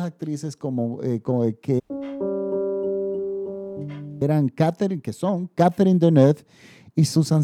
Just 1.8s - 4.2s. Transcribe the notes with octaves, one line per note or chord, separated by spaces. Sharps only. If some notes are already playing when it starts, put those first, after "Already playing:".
C#4
G3
G3
G3
G3
G3
D3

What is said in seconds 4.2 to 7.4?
eran Catherine, que son Catherine Deneuve y Susan